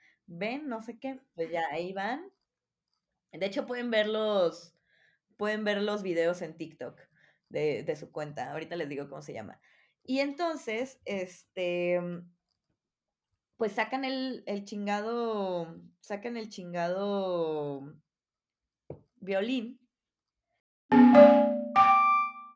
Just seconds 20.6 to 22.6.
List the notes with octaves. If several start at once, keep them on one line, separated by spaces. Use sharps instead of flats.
B3 C#4
A3 D5
G5 D6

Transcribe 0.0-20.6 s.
Ven, no sé qué, pues ya ahí van. De hecho, pueden ver los, pueden ver los videos en TikTok de, de su cuenta. Ahorita les digo cómo se llama. Y entonces, este, pues sacan el, el chingado, sacan el chingado violín.